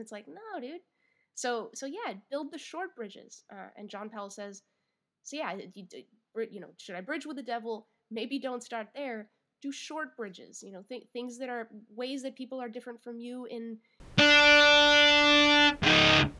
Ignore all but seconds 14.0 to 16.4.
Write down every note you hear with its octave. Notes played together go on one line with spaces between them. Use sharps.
D4
C#2 D#4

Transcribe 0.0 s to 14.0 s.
And it's like, no, dude. So, so yeah, build the short bridges. Uh, and John Powell says, so yeah, you, you know, should I bridge with the devil? Maybe don't start there. Do short bridges. You know, th- things that are ways that people are different from you in